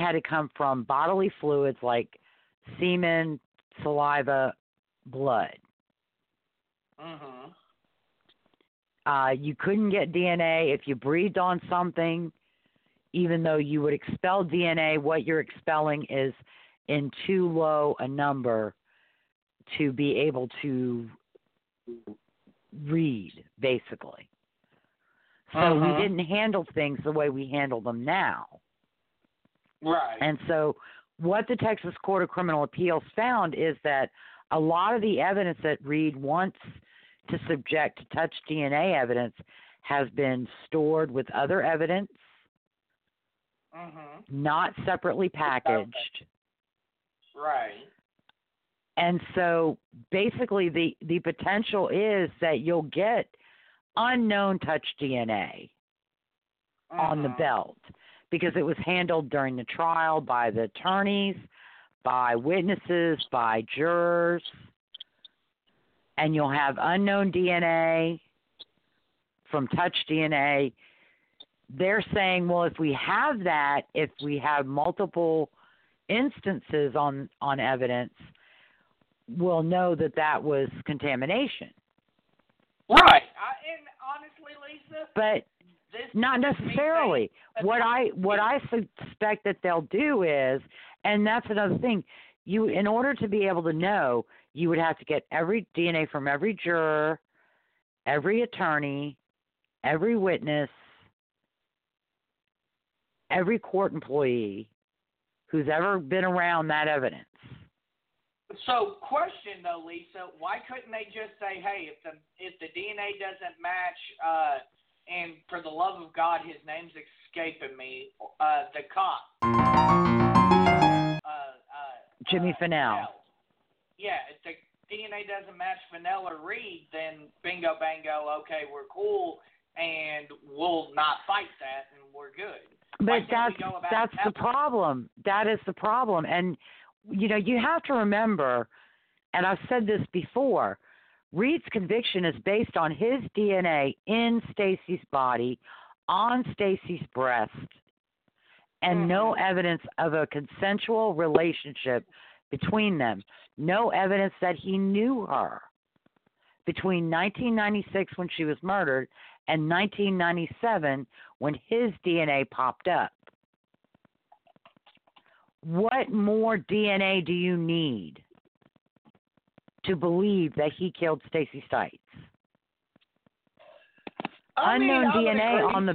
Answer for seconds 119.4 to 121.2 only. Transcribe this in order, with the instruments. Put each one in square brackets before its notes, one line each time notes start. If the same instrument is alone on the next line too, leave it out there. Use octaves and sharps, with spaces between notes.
[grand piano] A#2 C6
C6
A#1
C6
A#1 A#5
F3 C#6
A#2
A#1
F#2 C6
F#3 G#5
G#1 F5
D#3 G#5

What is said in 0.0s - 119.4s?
had to come from bodily fluids like semen, saliva, blood. Mhm. Uh, you couldn't get DNA if you breathed on something, even though you would expel DNA. What you're expelling is in too low a number to be able to read, basically. So Uh-huh. we didn't handle things the way we handle them now. Right. And so, what the Texas Court of Criminal Appeals found is that a lot of the evidence that Reed wants to subject to touch DNA evidence has been stored with other evidence, mhm. not separately packaged. Right. And so, basically, the, the potential is that you'll get unknown touch DNA on the Mhm. belt because it was handled during the trial by the attorneys, by witnesses, by jurors, and you'll have unknown DNA from touch DNA. They're saying, well, if we have that, if we have multiple instances on on evidence, we'll know that that was contamination. Right. I, and honestly, Lisa, But this Not this is me necessarily. What I what I suspect that they'll do is, and that's another thing. You, in order to be able to know, you would have to get every DNA from every juror, every attorney, every witness, every court employee who's ever been around that evidence. So, question though, Lisa, why couldn't they just say, "Hey, if the if the DNA doesn't match, uh, and for the love of God, his name's escaping me, uh, the cop,